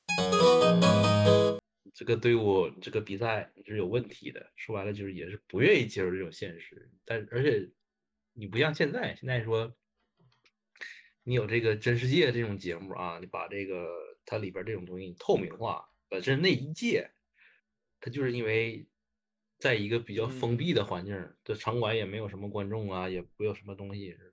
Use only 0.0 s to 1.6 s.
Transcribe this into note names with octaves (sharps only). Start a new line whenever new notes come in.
G#5
F#2 F#5
G#4
E3 B3 E4 F#4
A#1 D#4
G#2 E3 B3 C#4
G#2 D#4
E3 G#3